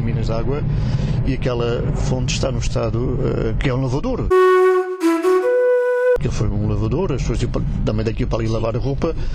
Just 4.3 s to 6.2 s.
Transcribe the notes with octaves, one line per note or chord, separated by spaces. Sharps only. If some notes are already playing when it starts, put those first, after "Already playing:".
Already playing: F#4
E4
F#4
B4